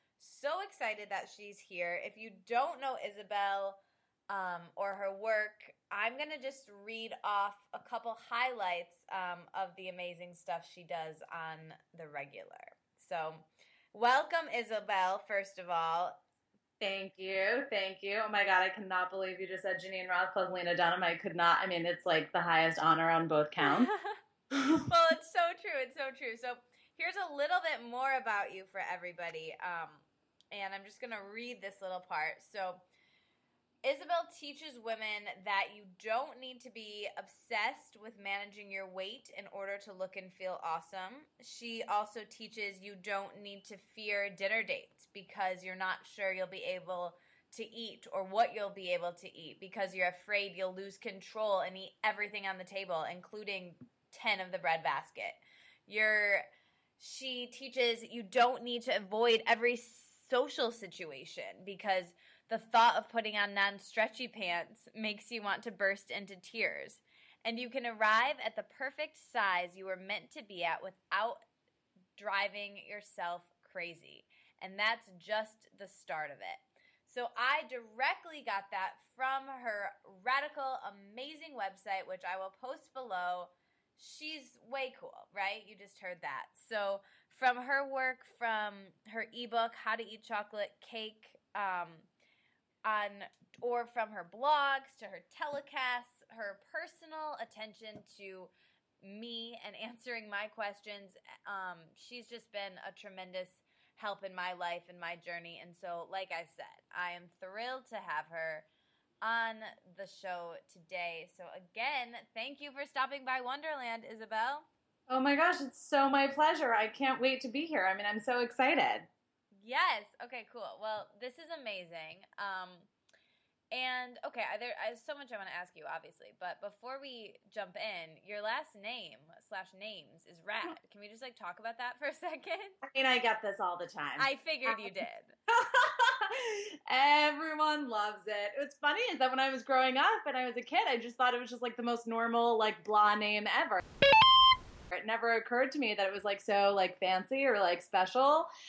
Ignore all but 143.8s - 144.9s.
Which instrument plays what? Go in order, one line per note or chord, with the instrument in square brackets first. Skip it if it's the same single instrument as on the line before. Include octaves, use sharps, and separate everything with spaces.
[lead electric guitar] C#5
A5
C6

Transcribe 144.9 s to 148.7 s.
It never occurred to me that it was like so like fancy or like special.